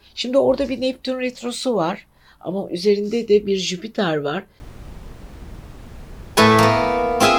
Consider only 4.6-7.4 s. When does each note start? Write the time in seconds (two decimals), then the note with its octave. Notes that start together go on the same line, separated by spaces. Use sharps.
6.37 A2 A3 A4 B4 G#5
6.58 A#3 B3
7.20 C4 F4 G#4 E5 G#5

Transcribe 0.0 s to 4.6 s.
Şimdi orada bir Neptün retrosu var ama üzerinde de bir Jüpiter var.